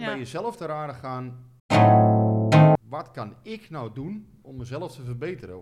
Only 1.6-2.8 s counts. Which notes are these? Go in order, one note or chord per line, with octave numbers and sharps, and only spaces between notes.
A2 F#3 A3 C4 D#4
D#3 A3 C4